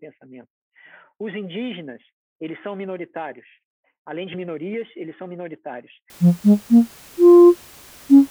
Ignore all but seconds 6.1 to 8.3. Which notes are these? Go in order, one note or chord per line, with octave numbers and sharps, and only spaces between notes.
F3
G#3
A#3
F4
C#4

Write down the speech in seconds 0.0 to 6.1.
pensamento. Os indígenas, eles são minoritários. Além de minorias, eles são minoritários.